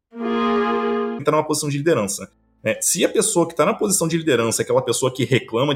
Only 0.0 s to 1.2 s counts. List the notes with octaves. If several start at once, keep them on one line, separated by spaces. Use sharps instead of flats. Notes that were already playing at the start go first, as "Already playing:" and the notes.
A#3 F4 G#4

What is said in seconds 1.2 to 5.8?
está numa posição de liderança. É, se a pessoa que está na posição de liderança é aquela pessoa que reclama